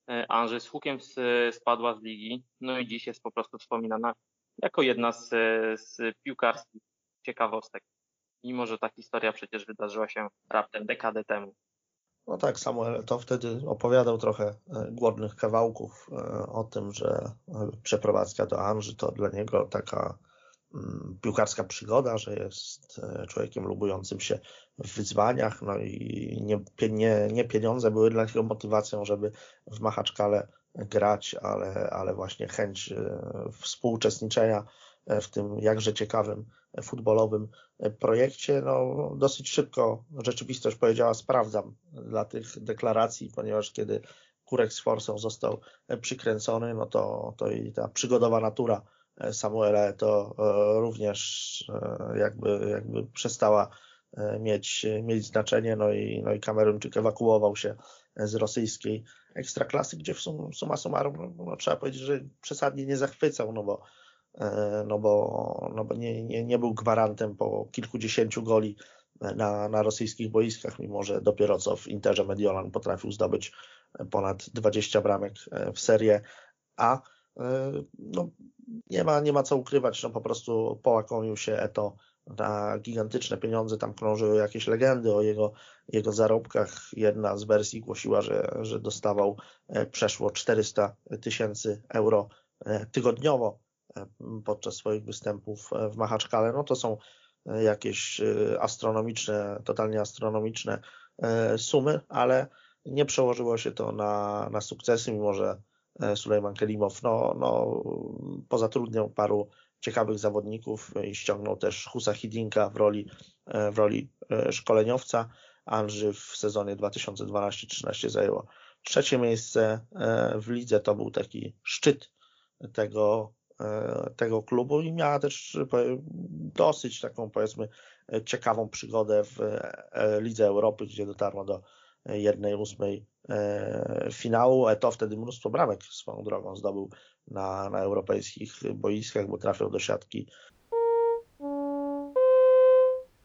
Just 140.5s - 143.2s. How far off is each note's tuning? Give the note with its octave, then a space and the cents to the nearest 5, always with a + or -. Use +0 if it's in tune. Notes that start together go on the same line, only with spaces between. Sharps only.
A#4 -10
C#4 +45
C5 -25